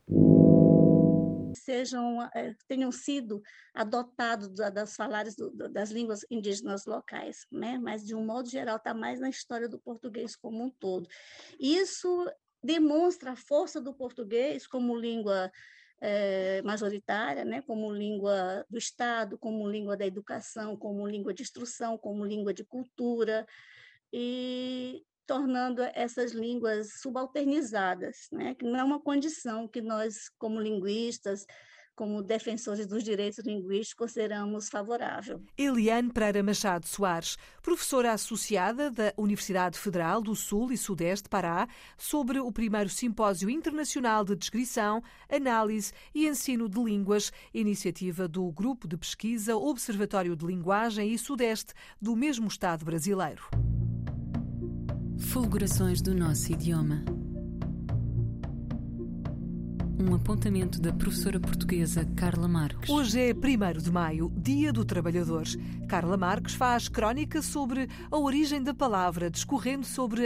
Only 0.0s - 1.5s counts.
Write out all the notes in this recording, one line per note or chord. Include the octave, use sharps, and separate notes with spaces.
G#1 F#2 E3